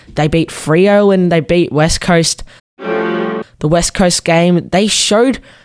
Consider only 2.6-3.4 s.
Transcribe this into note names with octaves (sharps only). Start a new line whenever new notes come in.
F3 G3 A3 C#4 F#4 G4